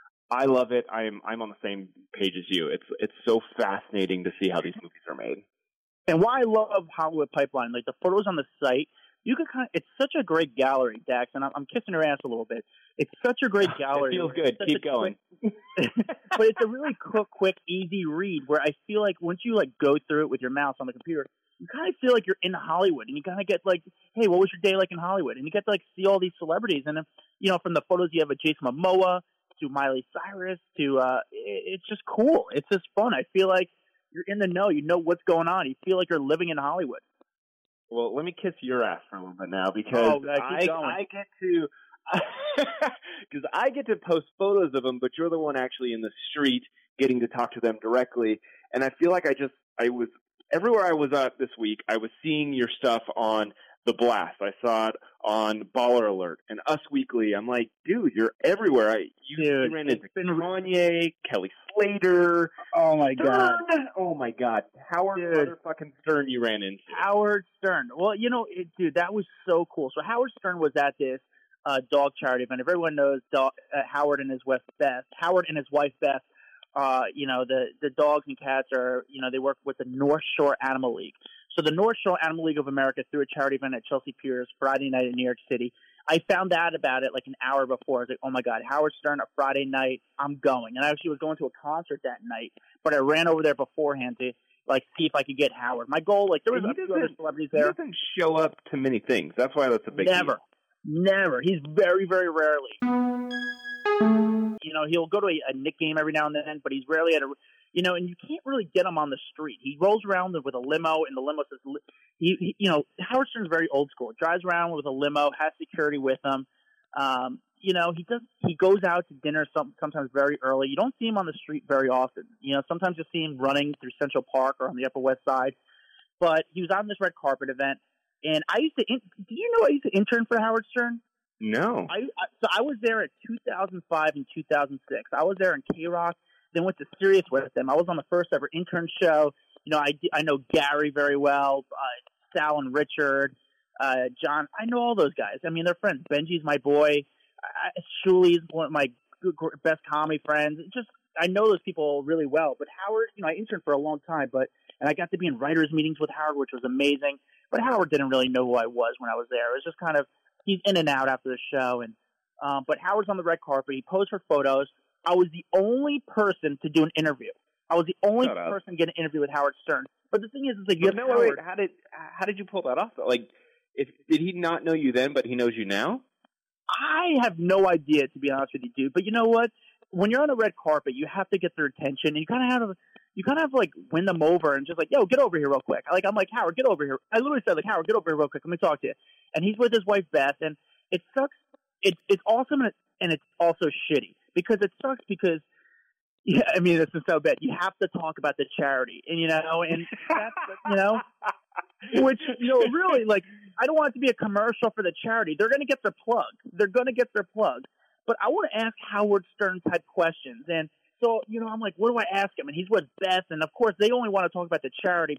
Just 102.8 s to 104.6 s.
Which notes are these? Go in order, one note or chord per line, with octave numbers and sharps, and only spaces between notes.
B3
G#6
G#4
A3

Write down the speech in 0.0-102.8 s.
I love it. I'm I'm on the same page as you. It's it's so fascinating to see how these movies are made. And why I love Hollywood Pipeline, like the photos on the site, you could kind of, it's such a great gallery, Dax, and I'm, I'm kissing her ass a little bit. It's such a great gallery. it feels good. Keep going. Quick, but it's a really quick, quick, easy read where I feel like once you like go through it with your mouse on the computer, you kind of feel like you're in Hollywood, and you kind of get like, hey, what was your day like in Hollywood? And you get to like see all these celebrities, and you know, from the photos you have of Jason Momoa to Miley Cyrus to, uh, it, it's just cool. It's just fun. I feel like you're in the know. You know what's going on. You feel like you're living in Hollywood. Well, let me kiss your ass for a little bit now because Oh, I. I get to because I get to post photos of them, but you're the one actually in the street getting to talk to them directly. And I feel like I just I was everywhere I was at this week. I was seeing your stuff on the blast. I saw it on Baller Alert and Us Weekly. I'm like, dude, you're everywhere. I you, Dude, ran into been- Kanye, Kelly Slater, Oh my Stern. Oh my God, Howard Dude. motherfucking Stern. You ran into. Howard Stern. Well, you know, it, dude, that was so cool. So Howard Stern was at this uh, dog charity event. If everyone knows dog, uh, Howard and his wife Beth, Howard and his wife Beth, uh, you know, the the dogs and cats are, you know, they work with the North Shore Animal League. So the North Shore Animal League of America threw a charity event at Chelsea Piers Friday night in New York City. I found out about it like an hour before. I was like, oh my God, Howard Stern, a Friday night, I'm going. And I actually was going to a concert that night, but I ran over there beforehand to like see if I could get Howard. My goal, like there was a few other celebrities He there. doesn't show up to many things. That's why that's a big Never. deal. Never. He's very, very rarely.